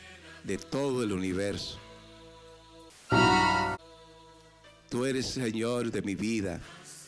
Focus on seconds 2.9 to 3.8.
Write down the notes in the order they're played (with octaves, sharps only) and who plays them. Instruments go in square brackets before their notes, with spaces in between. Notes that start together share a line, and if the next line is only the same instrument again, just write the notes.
[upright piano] B1 G2 E4 [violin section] F#4 B5 F6 [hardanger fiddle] A#5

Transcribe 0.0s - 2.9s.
de todo el universo.